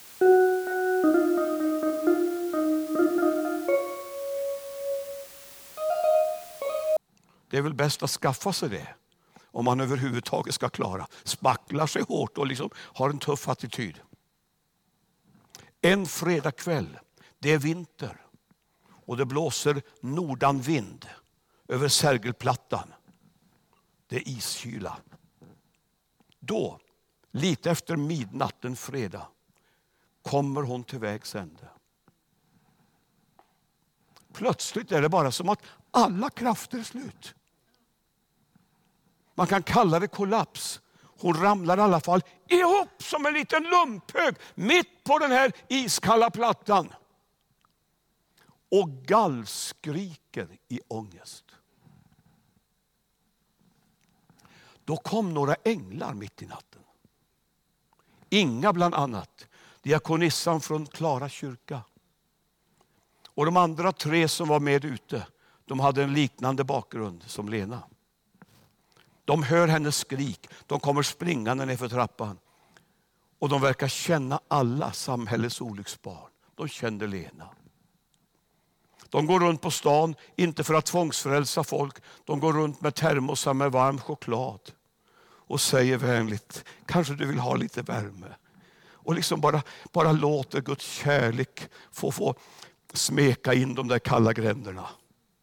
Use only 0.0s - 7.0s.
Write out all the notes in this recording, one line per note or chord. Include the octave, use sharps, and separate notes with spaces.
F#4
F#4
D#4
F4
D#4
D#4
D#4
F4
D#4
D#4
F4
F4
D#4
F4
C#5
D#5
F5
D#5
C#5
D#5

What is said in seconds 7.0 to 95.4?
Det är väl bäst att skaffa sig det om man överhuvudtaget ska klara. Spacklar sig hårt och liksom har en tuff attityd. En fredagkväll, det är vinter och det blåser nordanvind över Sergelplattan. Det är iskyla. Då, lite efter midnatt en fredag, kommer hon till vägs ände. Plötsligt är det bara som att alla krafter är slut. Man kan kalla det kollaps. Hon ramlar i alla fall ihop som en liten lumphög mitt på den här iskalla plattan. Och gallskriker i ångest. Då kom några änglar mitt i natten. Inga bland annat, diakonissan från Klara kyrka. Och de andra tre som var med ute, de hade en liknande bakgrund som Lena. De hör hennes skrik, de kommer springande ner för trappan. Och de verkar känna alla samhällets olycksbarn. De kände Lena. De går runt på stan, inte för att tvångsfrälsa folk. De går runt med termosar med varm choklad och säger vänligt, kanske du vill ha lite värme. Och liksom bara, bara låter Guds kärlek få, få smeka in de där kalla gränderna.